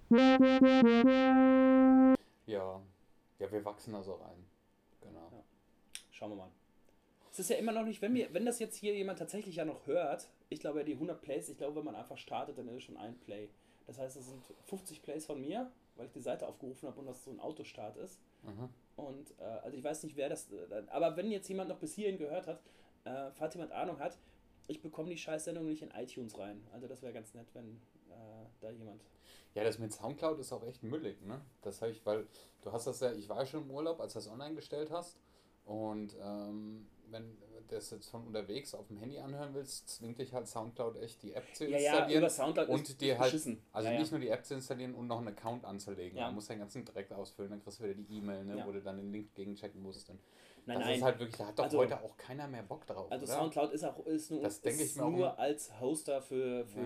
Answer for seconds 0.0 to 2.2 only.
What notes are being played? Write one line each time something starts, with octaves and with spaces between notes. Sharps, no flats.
A#3
C4
C4
C4
A#3
C4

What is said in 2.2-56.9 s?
Ja, ja, wir wachsen da so rein. Genau. Ja. Schauen wir mal. Es ist ja immer noch nicht, wenn, wir, wenn das jetzt hier jemand tatsächlich ja noch hört, ich glaube, die 100 Plays, ich glaube, wenn man einfach startet, dann ist es schon ein Play. Das heißt, es sind 50 Plays von mir, weil ich die Seite aufgerufen habe und das so ein Autostart ist. Mhm. Und äh, also ich weiß nicht, wer das. Äh, aber wenn jetzt jemand noch bis hierhin gehört hat, äh, falls jemand Ahnung hat, ich bekomme die Scheißsendung nicht in iTunes rein. Also das wäre ganz nett, wenn äh, da jemand. Ja, das mit Soundcloud ist auch echt müllig, ne? Das habe ich, weil du hast das ja, ich war ja schon im Urlaub, als du das online gestellt hast. Und ähm, wenn du das jetzt von unterwegs auf dem Handy anhören willst, zwingt dich halt Soundcloud echt die App zu Ja, installieren. ja, über Soundcloud und ist, dir halt, beschissen. also ja, nicht ja. nur die App zu installieren und noch einen Account anzulegen. Ja. Du musst den ganzen direkt ausfüllen, dann kriegst du wieder die E-Mail, ne, Ja. wo du dann den Link gegenchecken musst. Und Nein, das nein. ist halt wirklich, da hat doch Also- heute auch keiner mehr Bock drauf, Also oder? Soundcloud ist auch ist nur, Das ist nur als Hoster für, für Ja.